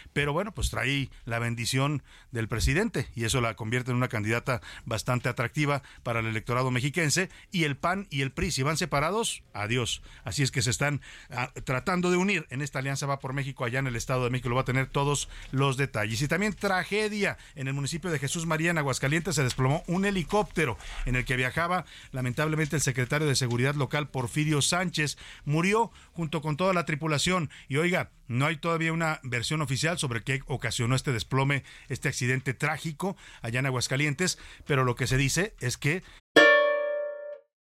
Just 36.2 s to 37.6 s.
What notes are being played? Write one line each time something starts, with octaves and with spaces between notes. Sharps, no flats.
A#4 C#5 D5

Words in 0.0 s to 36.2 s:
pero bueno, pues trae la bendición del presidente y eso la convierte en una candidata bastante atractiva para el electorado mexiquense y el PAN y el PRI si van separados, adiós. Así es que se están ah, tratando de unir en esta alianza va por México allá en el Estado de México, lo va a tener todos los detalles. Y también tragedia en el municipio de Jesús María en Aguascalientes se desplomó un helicóptero en el que viajaba lamentablemente el secretario de Seguridad local Porfirio Sánchez, murió junto con toda la tripulación y oiga, no hay todavía una versión oficial sobre qué ocasionó este desplome, este accidente trágico allá en Aguascalientes, pero lo que se dice es que